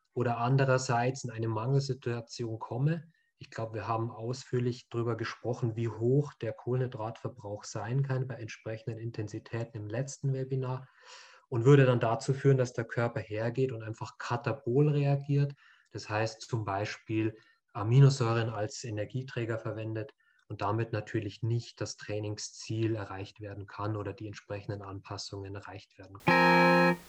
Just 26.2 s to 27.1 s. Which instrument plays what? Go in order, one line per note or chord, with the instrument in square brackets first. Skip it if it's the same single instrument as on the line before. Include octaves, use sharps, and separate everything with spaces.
[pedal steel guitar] F3 A#4 [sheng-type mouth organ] C4 G#5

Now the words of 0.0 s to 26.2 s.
oder andererseits in eine Mangelsituation komme. Ich glaube, wir haben ausführlich darüber gesprochen, wie hoch der Kohlenhydratverbrauch sein kann bei entsprechenden Intensitäten im letzten Webinar und würde dann dazu führen, dass der Körper hergeht und einfach katabol reagiert. Das heißt zum Beispiel Aminosäuren als Energieträger verwendet und damit natürlich nicht das Trainingsziel erreicht werden kann oder die entsprechenden Anpassungen erreicht werden